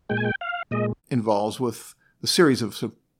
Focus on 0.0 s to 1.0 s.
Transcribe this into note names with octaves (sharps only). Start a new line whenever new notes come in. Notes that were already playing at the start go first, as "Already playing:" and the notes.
A#2 G#3 G5
G#5
G5
F5
A#2 G#3 D#5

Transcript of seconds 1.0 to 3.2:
involves with the series of, sort of